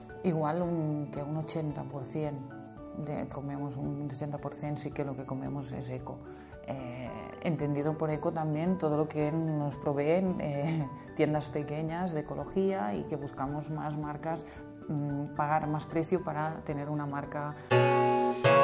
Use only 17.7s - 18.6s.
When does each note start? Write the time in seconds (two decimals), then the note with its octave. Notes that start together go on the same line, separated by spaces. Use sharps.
17.71 B2 G#3 C#4
18.44 C#3 E3 A#3 C#4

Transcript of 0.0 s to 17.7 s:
Igual un, que un 80% de, comemos, un 80% sí que lo que comemos es eco. Eh, entendido por eco también todo lo que nos proveen eh, tiendas pequeñas de ecología y que buscamos más marcas pagar más precio para tener una marca